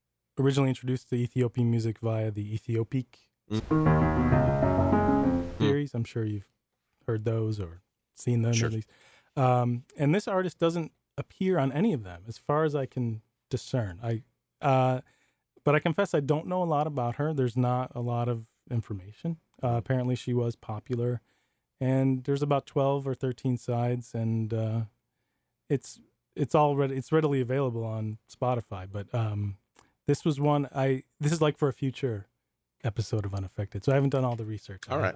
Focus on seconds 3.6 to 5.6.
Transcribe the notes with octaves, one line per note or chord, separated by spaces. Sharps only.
D#3
D#2
D#2
B2
C#2
C#2
F#2
F#1
G#3
C#3
F2